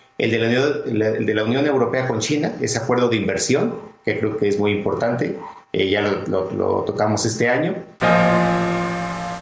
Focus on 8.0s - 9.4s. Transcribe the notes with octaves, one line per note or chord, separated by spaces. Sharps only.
A1 A#2 F3 F4 D#5 G#5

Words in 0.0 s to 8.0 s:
El de la Unión, de la Unión Europea con China, ese acuerdo de inversión, que creo que es muy importante, eh, ya lo, tocamos este año.